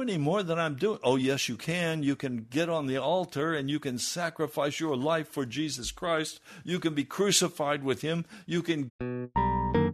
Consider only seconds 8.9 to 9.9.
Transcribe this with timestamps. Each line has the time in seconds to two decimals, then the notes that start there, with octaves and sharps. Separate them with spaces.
9.01 B2
9.36 B1 G3 A#5 B5
9.74 F#2 D3 D#3 A#3 A#4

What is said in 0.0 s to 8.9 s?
any more than I'm doing. Oh, yes, you can. You can get on the altar and you can sacrifice your life for Jesus Christ. You can be crucified with Him. You can